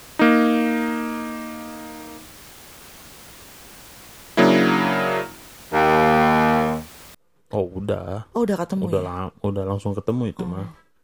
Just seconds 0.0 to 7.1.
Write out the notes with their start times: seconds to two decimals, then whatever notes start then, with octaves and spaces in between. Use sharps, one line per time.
0.19 A#3 D#4
4.37 C#3 F#3 A#3 D4 E4
5.72 D#2